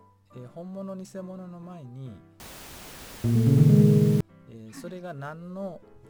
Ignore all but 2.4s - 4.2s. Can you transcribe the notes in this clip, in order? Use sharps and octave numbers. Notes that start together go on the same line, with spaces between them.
A#2
A3
C#3
D#3
G#3